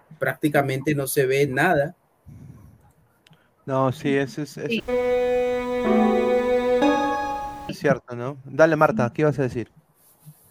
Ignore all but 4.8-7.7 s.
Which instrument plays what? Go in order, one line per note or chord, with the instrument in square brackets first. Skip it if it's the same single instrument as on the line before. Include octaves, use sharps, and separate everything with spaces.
[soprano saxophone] B3
[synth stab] A3 F#4 G4
[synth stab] D4 C#5 D#6 [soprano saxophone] G#5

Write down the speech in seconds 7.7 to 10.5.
es cierto, ¿no? Dale, Marta, ¿qué ibas a decir?